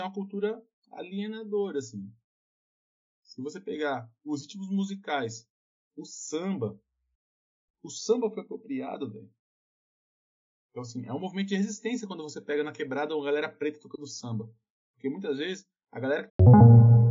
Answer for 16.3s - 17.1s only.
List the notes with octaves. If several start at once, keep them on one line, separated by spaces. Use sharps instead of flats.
F#2
B2
G#3
A#2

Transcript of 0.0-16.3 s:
uma cultura alienadora, assim. Se você pegar os ritmos musicais, o samba, o samba foi apropriado, velho. Então, assim, é um movimento de resistência quando você pega na quebrada uma galera preta tocando samba. Porque muitas vezes a galera que